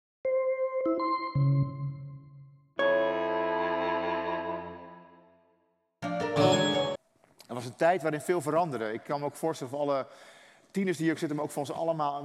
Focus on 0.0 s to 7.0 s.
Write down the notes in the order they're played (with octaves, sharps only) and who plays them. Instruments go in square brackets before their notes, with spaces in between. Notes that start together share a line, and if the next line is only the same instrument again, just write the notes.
[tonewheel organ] C5
E4
C6
C#3
[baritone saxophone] F2 [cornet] E4 [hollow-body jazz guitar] C#5
[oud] F3 D4
D4 A4 A#4
[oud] A#2 D#3 E4 [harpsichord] D3 F#3
[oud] G#3 A3 [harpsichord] G#5
[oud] E2 C#3 C#5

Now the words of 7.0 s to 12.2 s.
Er was een tijd waarin veel veranderde. Ik kan me ook voorstellen voor alle tieners die hier zitten, maar ook voor ons allemaal.